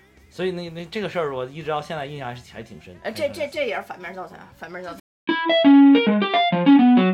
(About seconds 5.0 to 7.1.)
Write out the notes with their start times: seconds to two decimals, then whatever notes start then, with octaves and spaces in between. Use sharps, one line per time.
5.29 E4
5.49 E5
5.64 C#4
5.95 A#4
6.07 G#3
6.22 G4
6.34 F5
6.52 F3
6.66 C#4
6.79 B3
6.97 F#3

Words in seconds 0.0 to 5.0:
所以那那这个事儿，我一直到现在印象还是还挺深。呃，这这这也是反面教材，反面教材。